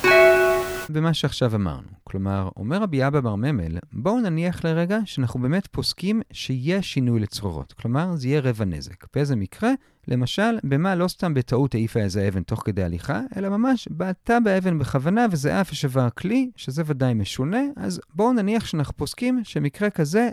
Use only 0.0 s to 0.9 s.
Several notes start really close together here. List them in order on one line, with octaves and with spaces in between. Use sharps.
F#4 G#5 E5